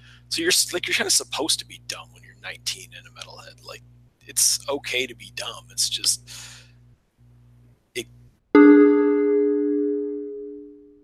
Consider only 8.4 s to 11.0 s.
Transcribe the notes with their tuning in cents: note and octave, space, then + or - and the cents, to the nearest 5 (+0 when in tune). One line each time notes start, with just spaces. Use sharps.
D4 +0 G#4 +0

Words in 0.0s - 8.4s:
So you're like you're kind of supposed to be dumb when you're nineteen and a metalhead. Like it's okay to be dumb. It's just it